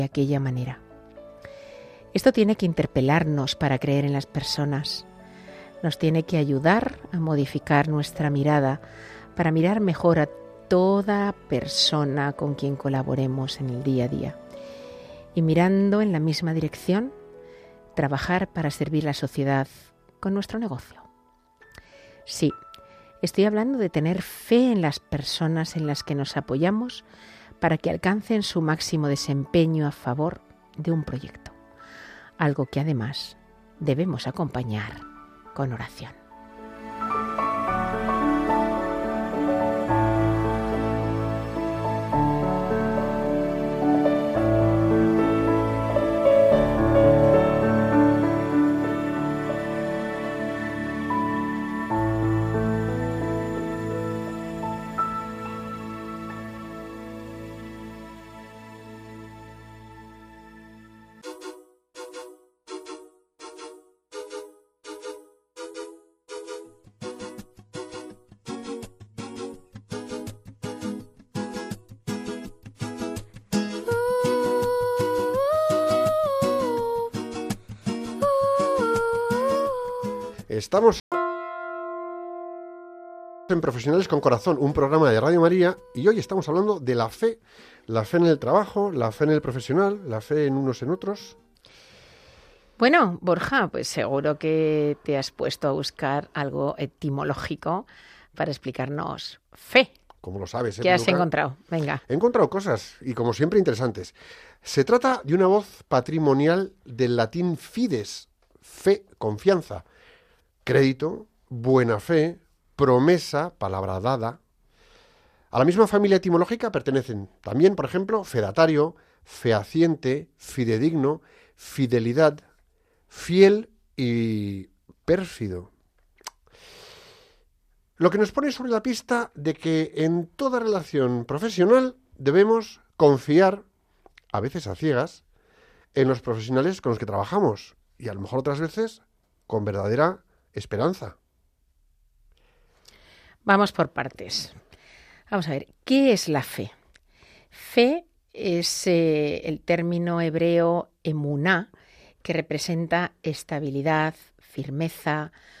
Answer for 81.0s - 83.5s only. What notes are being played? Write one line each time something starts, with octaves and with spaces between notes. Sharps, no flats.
F4 E5